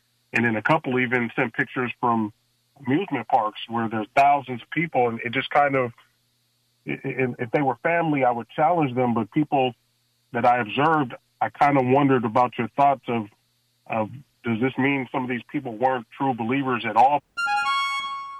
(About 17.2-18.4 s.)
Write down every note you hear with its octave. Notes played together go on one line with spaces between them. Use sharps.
F6
G#5
F6
C#6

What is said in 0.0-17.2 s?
and then a couple even sent pictures from amusement parks where there's thousands of people, and it just kind of if they were family, I would challenge them, but people that I observed, I kind of wondered about your thoughts of of does this mean some of these people weren't true believers at all?